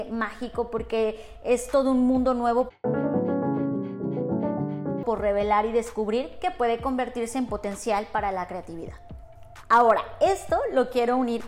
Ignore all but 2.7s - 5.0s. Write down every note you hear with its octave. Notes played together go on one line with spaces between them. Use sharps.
D3 A3 B3
C#4
D4
A2 F#3 A3 B3
C#4
C#3 E3 A3 C#4
C#4
B2 G3
C#3 E3 G3
B3
A2 F#3 A3 C#4
D4
D3 G3
C#3 E3 G3 C#4